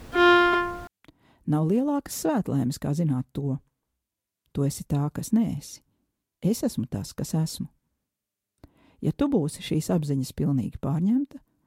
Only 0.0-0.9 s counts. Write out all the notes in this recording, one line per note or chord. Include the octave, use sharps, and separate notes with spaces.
F4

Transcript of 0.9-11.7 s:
Nav lielākas svētlēmes, kā zināt to. Tu esi tā, kas neesi. Es esmu tas, kas esmu. Ja tu būsi šīs apziņas pilnīgi pārņemta,